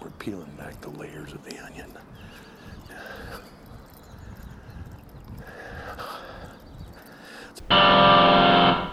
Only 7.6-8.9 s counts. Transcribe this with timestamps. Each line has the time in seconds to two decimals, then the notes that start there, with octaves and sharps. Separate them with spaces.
7.71 F2 G3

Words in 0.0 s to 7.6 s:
We're peeling back the layers of the onion. It's